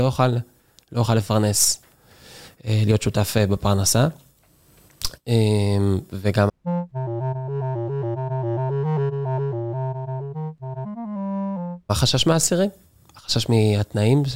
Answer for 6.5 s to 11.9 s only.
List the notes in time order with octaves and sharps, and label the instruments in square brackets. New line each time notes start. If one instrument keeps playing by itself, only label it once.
[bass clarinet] F3
C3
A#2
C3
C3
C#3
C3
A#2
C#3
A#2
C3
C3
A#2
C3
C#3
D#3
C#3
C#3
C3
C#3
A#2
C3
C3
C3
C#3
D#3
C3
C3
G#3
A#3
G#3
G3
F3